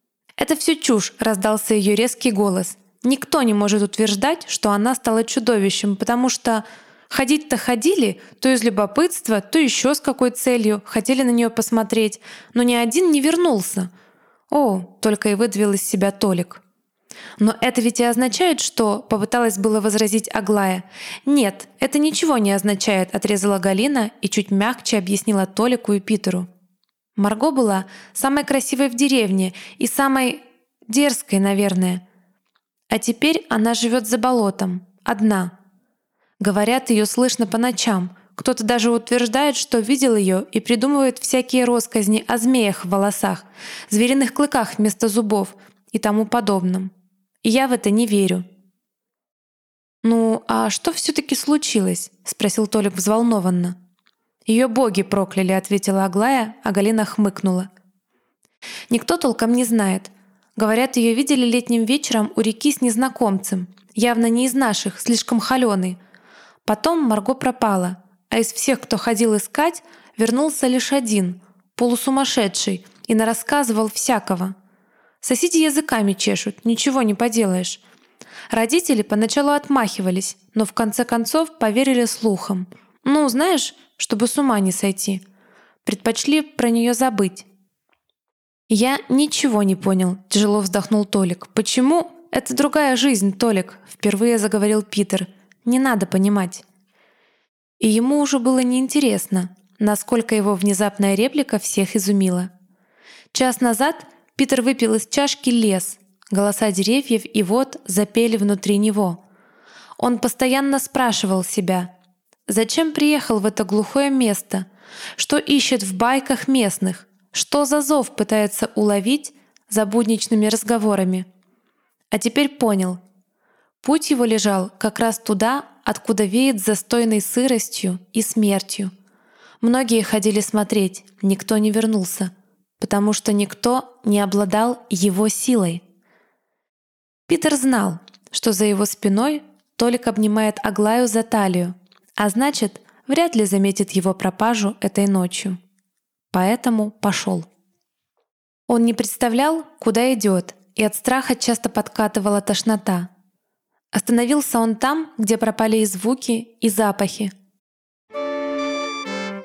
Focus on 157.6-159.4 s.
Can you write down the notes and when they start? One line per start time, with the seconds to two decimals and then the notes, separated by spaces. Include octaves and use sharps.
158.13 C#4 F4 A4 D5
158.59 D6
159.05 G3 A4 C5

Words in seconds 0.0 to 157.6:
«Это все чушь!»— раздался ее резкий голос. «Никто не может утверждать, что она стала чудовищем, потому что ходить-то ходили, то из любопытства, то еще с какой целью, хотели на нее посмотреть, но ни один не вернулся». «О!»— только и выдавил из себя Толик. Но это ведь и означает, что попыталась было возразить Аглая. Нет, это ничего не означает, отрезала Галина и чуть мягче объяснила Толику и Питеру. Марго была самой красивой в деревне и самой дерзкой, наверное. А теперь она живет за болотом, одна. Говорят, ее слышно по ночам. Кто-то даже утверждает, что видел ее и придумывает всякие росказни о змеях в волосах, звериных клыках вместо зубов и тому подобном. И я в это не верю. «Ну, а что все-таки случилось?»— спросил Толик взволнованно. Ее боги прокляли»,— ответила Аглая, а Галина хмыкнула. «Никто толком не знает. Говорят, ее видели летним вечером у реки с незнакомцем, явно не из наших, слишком холеный. Потом Марго пропала, а из всех, кто ходил искать, вернулся лишь один, полусумасшедший, и нарассказывал всякого. Соседи языками чешут, ничего не поделаешь. Родители поначалу отмахивались, но в конце концов поверили слухам. Ну, знаешь, чтобы с ума не сойти. Предпочли про нее забыть. Я ничего не понял, тяжело вздохнул Толик. Почему? Это другая жизнь, Толик, впервые заговорил Питер. Не надо понимать. И ему уже было неинтересно, насколько его внезапная реплика всех изумила. Час назад Питер выпил из чашки лес, голоса деревьев и вот запели внутри него. Он постоянно спрашивал себя, зачем приехал в это глухое место, что ищет в байках местных, что за зов пытается уловить за будничными разговорами. А теперь понял. Путь его лежал как раз туда, откуда веет застойной сыростью и смертью. Многие ходили смотреть, никто не вернулся потому что никто не обладал его силой. Питер знал, что за его спиной Толик обнимает Аглаю за талию, а значит, вряд ли заметит его пропажу этой ночью. Поэтому пошел. Он не представлял, куда идет, и от страха часто подкатывала тошнота. Остановился он там, где пропали и звуки, и запахи.